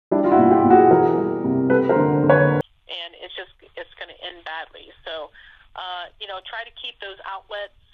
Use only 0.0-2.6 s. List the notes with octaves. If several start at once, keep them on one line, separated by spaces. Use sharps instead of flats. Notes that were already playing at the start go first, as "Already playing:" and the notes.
G3 D4 E4
F4
E4 F#4
B2
F4 G4
B2
F#4 G#4
E3 G#4 A#4
G3
C3
G3 A4 B4
A#4 C5
D3
D3
B4 C#5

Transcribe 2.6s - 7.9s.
and it's just it's going to end badly. So, uh, you know, try to keep those outlets